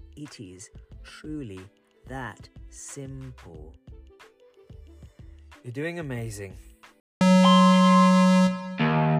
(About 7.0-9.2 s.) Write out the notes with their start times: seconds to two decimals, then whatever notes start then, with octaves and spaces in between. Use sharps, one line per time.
7.21 F#3
7.45 C6
8.80 D#2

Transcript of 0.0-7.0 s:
it is truly that simple. You're doing amazing.